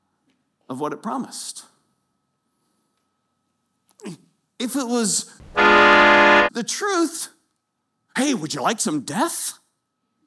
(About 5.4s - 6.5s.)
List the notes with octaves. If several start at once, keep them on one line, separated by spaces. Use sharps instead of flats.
G#3 B3 D4 F4 G#4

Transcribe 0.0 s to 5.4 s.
of what it promised. If it was